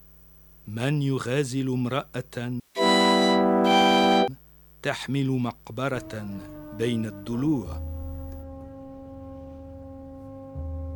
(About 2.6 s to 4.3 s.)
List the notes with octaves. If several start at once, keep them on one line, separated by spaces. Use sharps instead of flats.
G3 B3 E4 B5
G5